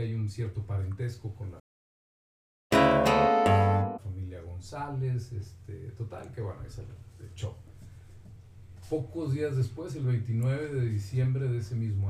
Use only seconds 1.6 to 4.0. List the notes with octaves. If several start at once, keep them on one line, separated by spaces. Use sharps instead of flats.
D2 C#3 E4 B4 A#5
G#3 A#3 B3 A4
G2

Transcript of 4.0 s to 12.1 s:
familia González, este, total, que bueno, ahí salió el show. Pocos días después, el 29 de diciembre de ese mismo